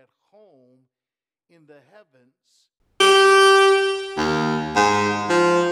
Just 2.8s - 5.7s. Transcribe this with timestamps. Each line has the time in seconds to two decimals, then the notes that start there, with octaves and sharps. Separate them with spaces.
3.00 G4
4.17 D#2
4.75 G#2
5.29 F3